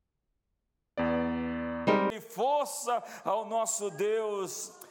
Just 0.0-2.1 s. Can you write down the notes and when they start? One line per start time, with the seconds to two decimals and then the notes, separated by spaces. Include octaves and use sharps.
0.98 E2 B3 D5
1.87 G3 G#3 C4 D#4 G4 A#4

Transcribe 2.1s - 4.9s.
e força ao nosso Deus,